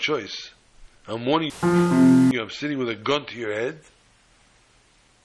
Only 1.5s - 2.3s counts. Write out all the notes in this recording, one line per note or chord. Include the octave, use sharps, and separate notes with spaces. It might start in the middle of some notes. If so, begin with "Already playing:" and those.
F3
C3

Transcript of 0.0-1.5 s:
choice. I'm warning